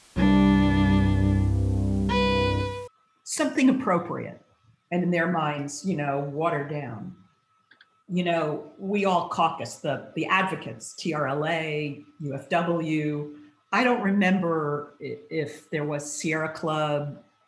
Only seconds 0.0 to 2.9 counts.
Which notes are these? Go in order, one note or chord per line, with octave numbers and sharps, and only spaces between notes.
C2 G2 G3 D4
B4